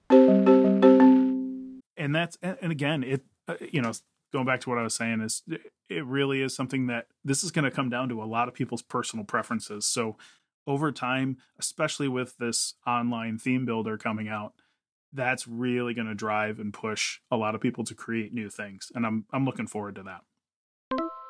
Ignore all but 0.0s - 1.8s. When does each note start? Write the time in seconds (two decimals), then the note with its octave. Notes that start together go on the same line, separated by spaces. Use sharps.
0.10 C4 G4 C5
0.28 G3
0.46 C4 G4 C5
0.64 G3
0.82 C4 G4 C5
1.00 C4